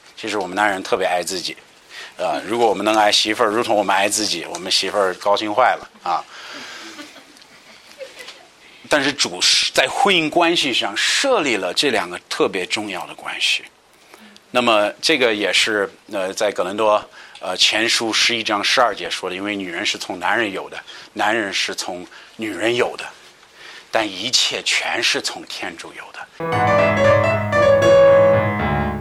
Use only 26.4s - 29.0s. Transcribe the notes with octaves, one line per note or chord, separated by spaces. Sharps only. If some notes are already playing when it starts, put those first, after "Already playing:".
Already playing: E3
G#2 F#5
D5
G#2 E5
C#5
G#2 D5
E5
G#2
E3 D5
C#5
E3 C#5
G#2
G#2
D2